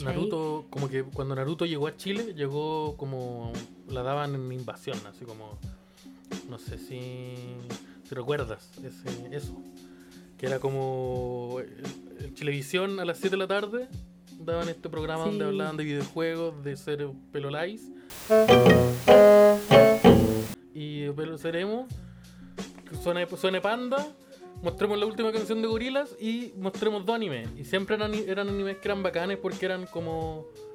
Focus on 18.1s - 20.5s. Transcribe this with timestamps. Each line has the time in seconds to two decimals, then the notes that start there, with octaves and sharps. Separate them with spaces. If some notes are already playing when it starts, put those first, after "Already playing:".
18.31 A3
18.49 B2 B3 G4 G5
18.66 F2 D#5
19.08 G#3 B3 C4
19.71 C3 A3 C4 C#4
20.05 A#1 F2 A2 C3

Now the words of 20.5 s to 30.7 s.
y de pelo ser emo. Que suene, suene panda. Mostremos la última canción de Gorilas y mostremos dos animes. Y siempre eran, eran animes que eran bacanes porque eran como.